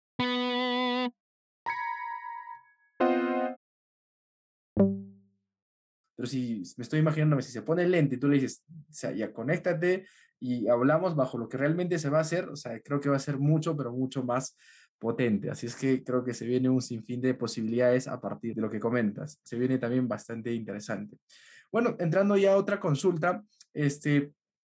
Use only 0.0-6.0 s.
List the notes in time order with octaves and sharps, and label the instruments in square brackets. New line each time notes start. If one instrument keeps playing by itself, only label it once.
[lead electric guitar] B3
[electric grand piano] A#5 B5 G#6 C#7
B3 C4 F4 C5 D#5 F#5
[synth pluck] G#2 G3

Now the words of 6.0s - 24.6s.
Pero si me estoy imaginándome, si se pone lente y tú le dices, o sea, ya conéctate y hablamos bajo lo que realmente se va a hacer, o sea, creo que va a ser mucho, pero mucho más potente. Así es que creo que se viene un sinfín de posibilidades a partir de lo que comentas. Se viene también bastante interesante. Bueno, entrando ya a otra consulta, este,